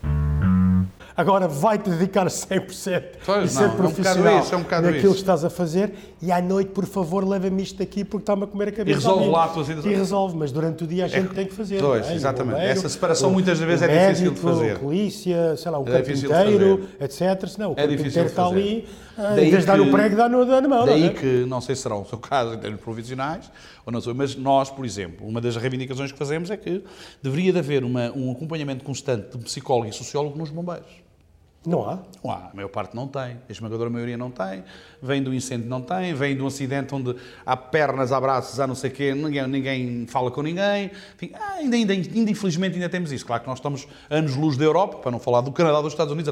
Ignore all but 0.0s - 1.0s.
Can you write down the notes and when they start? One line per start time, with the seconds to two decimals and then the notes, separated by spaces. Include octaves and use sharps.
0.04 D2
0.41 F#2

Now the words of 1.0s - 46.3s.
Agora vai-te dedicar 100% pois, e ser não, profissional é um isso, é um naquilo isso. que estás a fazer e à noite, por favor, leva-me isto aqui porque está-me a comer a cabeça. E resolve lá a tua situação. E resolve, mas durante o dia a gente é, tem que fazer. Pois, é? exatamente. Bombeiro, Essa separação o, muitas vezes é médico, difícil de fazer. A polícia, sei lá, o é carpinteiro, etc. Senão, o é carpinteiro está ali, ah, em vez de dar o prego, dá, no, dá na mão. Daí não é? que, não sei se será o seu caso em termos profissionais, ou não sei, mas nós, por exemplo, uma das reivindicações que fazemos é que deveria de haver uma, um acompanhamento constante de psicólogo e sociólogo nos bombeiros. Não há? Não há. A maior parte não tem. A esmagadora maioria não tem. Vem do incêndio, não tem. Vem de um acidente onde há pernas, há braços, há não sei o quê, ninguém, ninguém fala com ninguém. Enfim, ah, ainda, ainda, ainda, infelizmente, ainda temos isso. Claro que nós estamos anos-luz da Europa, para não falar do Canadá, dos Estados Unidos,